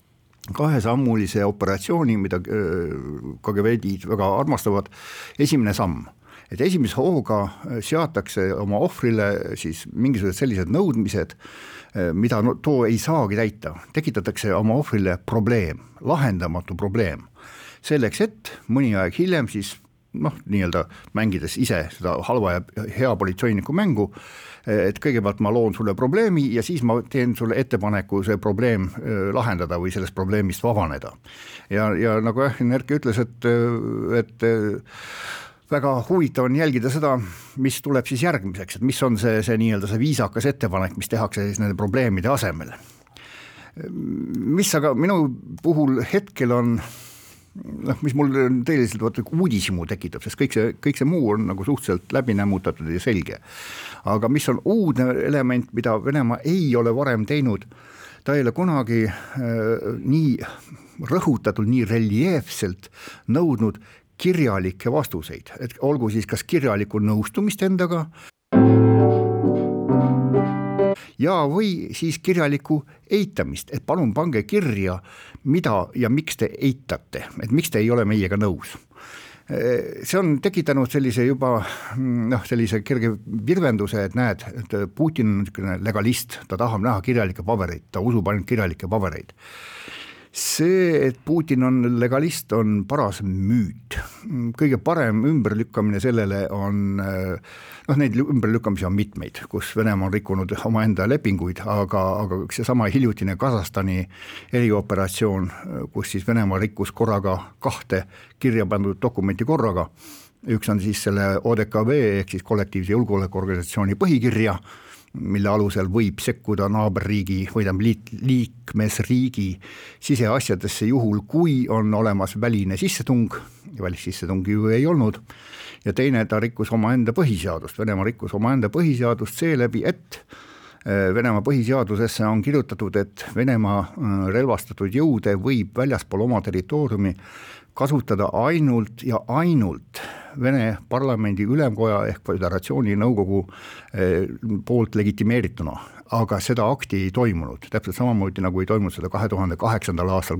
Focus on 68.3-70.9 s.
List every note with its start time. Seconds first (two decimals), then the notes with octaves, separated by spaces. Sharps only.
68.53 A2 F#3 A3 C4
68.97 G3 D4 F#4 A4
69.43 D3 F#3 B3 D4
69.89 C3 G3 B3 D4
70.33 G3 D4 G4
70.79 G3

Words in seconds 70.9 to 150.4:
ja, või siis kirjalikku eitamist, et palun pange kirja, mida ja miks te eitate, et miks te ei ole meiega nõus see on tekitanud sellise juba noh, sellise kerge virvenduse, et näed, et Putin on niisugune legalist, ta tahab näha kirjalikke pabereid, ta usub ainult kirjalikke pabereid see, et Putin on legalist, on paras müüt. kõige parem ümberlükkamine sellele on noh, neid ümberlükkamisi on mitmeid, kus Venemaa on rikkunud omaenda lepinguid, aga, aga seesama hiljutine Kasahstani erioperatsioon, kus siis Venemaa rikkus korraga kahte kirja pandud dokumenti korraga, üks on siis selle ODKV ehk siis kollektiivse julgeolekuorganisatsiooni põhikirja, mille alusel võib sekkuda naaberriigi või tähendab liit, liikmesriigi siseasjadesse juhul, kui on olemas väline sissetung, välississetungi ju ei olnud, ja teine, ta rikkus omaenda põhiseadust, Venemaa rikkus omaenda põhiseadust seeläbi, et äh, Venemaa põhiseadusesse on kirjutatud, et Venemaa äh, relvastatud jõude võib väljaspool oma territooriumi kasutada ainult ja ainult Vene parlamendi ülemkoja ehk föderatsiooni nõukogu eh, poolt legitimeerituna, aga seda akti ei toimunud, täpselt samamoodi nagu ei toimunud seda kahe tuhande kaheksandal aastal